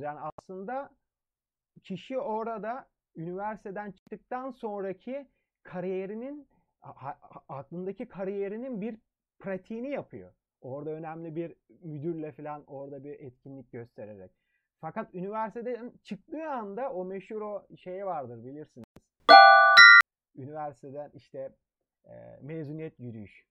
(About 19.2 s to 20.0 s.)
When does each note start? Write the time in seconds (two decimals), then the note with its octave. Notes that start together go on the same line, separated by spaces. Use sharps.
19.29 E5 F5 G5 D6 F#6
19.77 F6 A#6 B6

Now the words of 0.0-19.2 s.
Yani aslında kişi orada üniversiteden çıktıktan sonraki kariyerinin aklındaki kariyerinin bir pratiğini yapıyor. Orada önemli bir müdürle falan orada bir etkinlik göstererek. Fakat üniversiteden çıktığı anda o meşhur o şey vardır bilirsiniz.